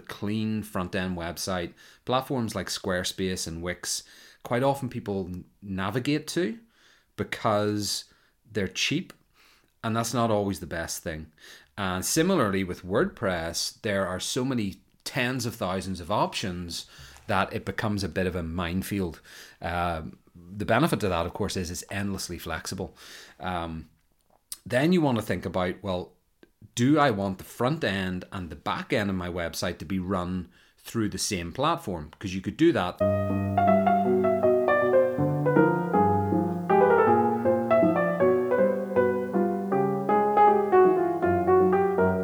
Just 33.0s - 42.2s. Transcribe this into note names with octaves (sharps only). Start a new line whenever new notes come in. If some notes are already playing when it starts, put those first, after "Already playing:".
Already playing: G2 D#5
G2
F5
G3 E5
F5
B2
E5
B2 D#5
D5
B2
C5
D3
B4
F3 A#4
G2 G#4
F3
G#3 G4
B4
A#4
A4
A#2 G#4
A#2 C5
E5
F3
D5
B2 C#5
B4
G3 C5
B2 B4
G3 F4
C#3 G4
G#3 G#4
G#4
G#3 G4
F#4
E3
F4
F#2 F4
F#4
F#3
G4
F#2 A#4